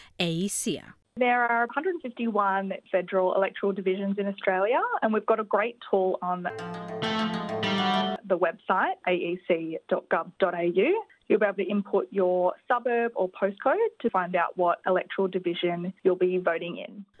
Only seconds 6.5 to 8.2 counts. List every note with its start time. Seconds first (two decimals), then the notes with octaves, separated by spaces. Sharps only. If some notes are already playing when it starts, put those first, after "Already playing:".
Already playing: A2 C4
6.59 F3
6.74 G#3
6.88 A2
7.03 A3 C4
7.19 F3
7.34 G#3
7.49 A2
7.63 D#3 G3
7.78 F#3
7.94 A3